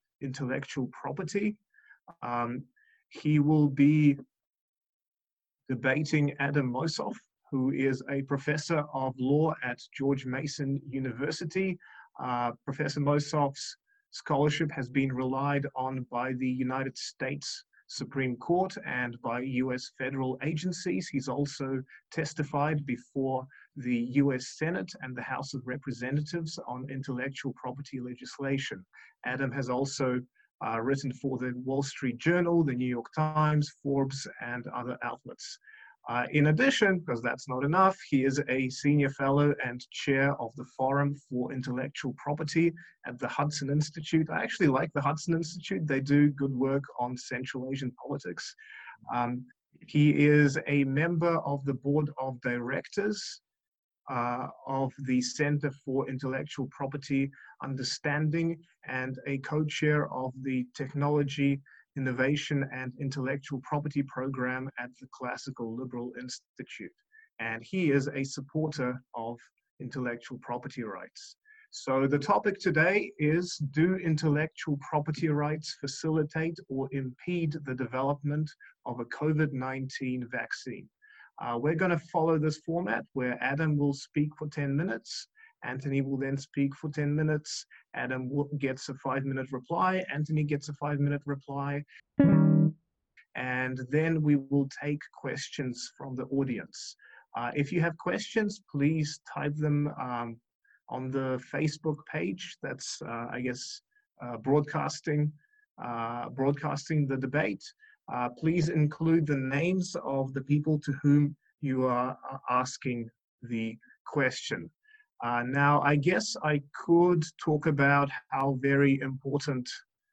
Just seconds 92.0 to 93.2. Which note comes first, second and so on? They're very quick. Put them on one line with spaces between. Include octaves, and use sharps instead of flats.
C#4 E3 G3 D#3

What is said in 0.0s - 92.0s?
intellectual property. Um, he will be debating Adam Mossoff, who is a professor of law at George Mason University. Uh, professor Mossoff's scholarship has been relied on by the United States Supreme Court and by US federal agencies. He's also testified before the US Senate and the House of Representatives on intellectual property legislation. Adam has also uh, written for the Wall Street Journal, the New York Times, Forbes, and other outlets. Uh, in addition, because that's not enough, he is a senior fellow and chair of the Forum for Intellectual Property at the Hudson Institute. I actually like the Hudson Institute. They do good work on Central Asian politics. Um, he is a member of the board of directors uh, of the Center for Intellectual Property Understanding and a co-chair of the Technology Innovation and Intellectual Property Program at the Classical Liberal Institute. And he is a supporter of intellectual property rights. So the topic today is Do intellectual property rights facilitate or impede the development of a COVID 19 vaccine? Uh, we're going to follow this format where Adam will speak for 10 minutes Anthony will then speak for 10 minutes. Adam gets a five minute reply. Anthony gets a five minute reply.